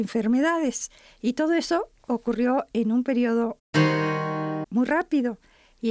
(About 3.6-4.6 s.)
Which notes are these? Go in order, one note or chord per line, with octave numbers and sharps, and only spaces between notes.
D#3 G3 F#4 C5 C#5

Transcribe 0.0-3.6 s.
enfermedades. Y todo eso ocurrió en un periodo